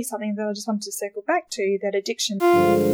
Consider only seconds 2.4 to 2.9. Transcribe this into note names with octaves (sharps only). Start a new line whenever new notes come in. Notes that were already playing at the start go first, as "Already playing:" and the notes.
Already playing: F4
G2 D3 F3 G#3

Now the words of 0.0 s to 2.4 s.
something that I just wanted to circle back to that addiction